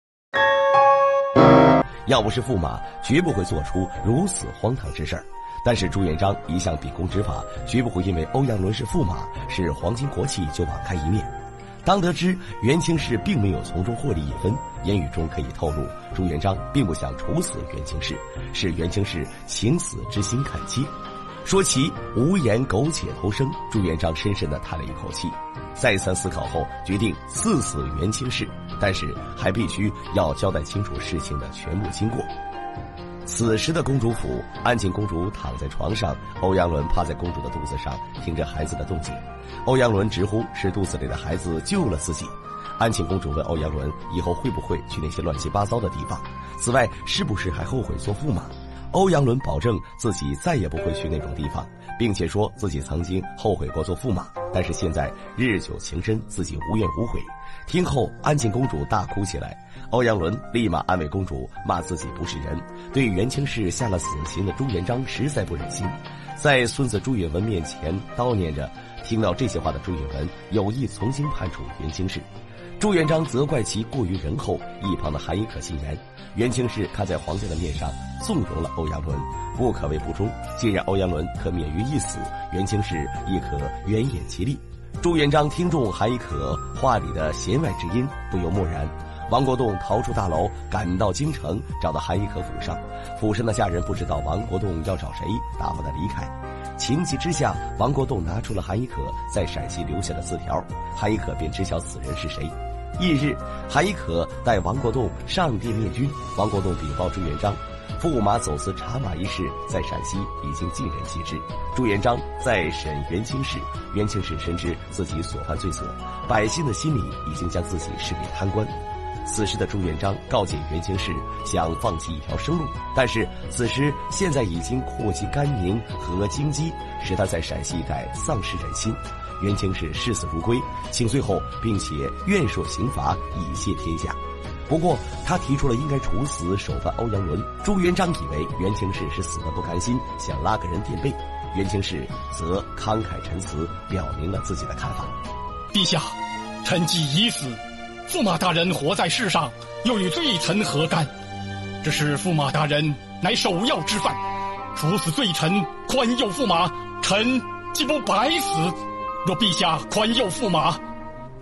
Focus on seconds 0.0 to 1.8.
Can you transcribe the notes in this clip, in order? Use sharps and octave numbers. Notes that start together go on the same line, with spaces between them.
C#5 A5 G#6 A#6
G#5 C#6
C#2 C3 D#3 D#4 E4 C#5 F5 C#6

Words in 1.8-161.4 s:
要不是驸马，绝不会做出如此荒唐之事但是朱元璋一向秉公执法，绝不会因为欧阳伦是驸马，是皇亲国戚就网开一面。当得知元清氏并没有从中获利一分，言语中可以透露朱元璋并不想处死元清氏，是元清氏情死之心恳切。说其无言苟且偷生，朱元璋深深的叹了一口气，再三思考后决定赐死元清氏，但是还必须要交代清楚事情的全部经过。此时的公主府，安庆公主躺在床上，欧阳伦趴在公主的肚子上，听着孩子的动静。欧阳伦直呼是肚子里的孩子救了自己。安庆公主问欧阳伦以后会不会去那些乱七八糟的地方，此外是不是还后悔做驸马？欧阳伦保证自己再也不会去那种地方，并且说自己曾经后悔过做驸马，但是现在日久情深，自己无怨无悔。听后，安庆公主大哭起来。欧阳伦立马安慰公主，骂自己不是人。对元清氏下了死刑的朱元璋实在不忍心，在孙子朱允文面前叨念着。听到这些话的朱允文有意重新判处元清氏，朱元璋责怪其过于仁厚。一旁的韩亦可进言，元清氏看在皇家的面上纵容了欧阳伦，不可谓不忠。既然欧阳伦可免于一死，元清氏亦可援引其力。朱元璋听中韩亦可话里的弦外之音，不由默然。王国栋逃出大牢，赶到京城，找到韩亦可府上。府上的下人不知道王国栋要找谁，打发他离开。情急之下，王国栋拿出了韩亦可在陕西留下的字条，韩亦可便知晓此人是谁。翌日，韩亦可带王国栋上殿面君，王国栋禀报朱元璋。驸马走私茶马一事在陕西已经尽人皆知。朱元璋在审元清氏，元清氏深知自己所犯罪责，百姓的心里已经将自己视为贪官。此时的朱元璋告诫元清氏，想放弃一条生路，但是此时现在已经祸及甘宁和京畿，使他在陕西一带丧失人心。袁清氏视死如归，请罪后，并且愿受刑罚以谢天下。不过，他提出了应该处死首犯欧阳伦。朱元璋以为袁清氏是死的不甘心，想拉个人垫背。袁清氏则慷慨陈词，表明了自己的看法。陛下，臣既已死，驸马大人活在世上，又与罪臣何干？这是驸马大人乃首要之犯，处死罪臣，宽宥驸马，臣岂不白死？若陛下宽宥驸马，